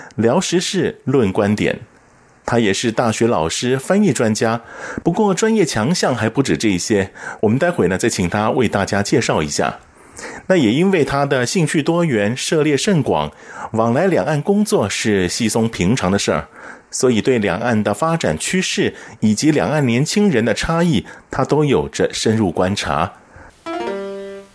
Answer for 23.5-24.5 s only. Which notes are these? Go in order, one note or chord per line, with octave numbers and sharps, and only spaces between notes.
E4
F4
A#3
G3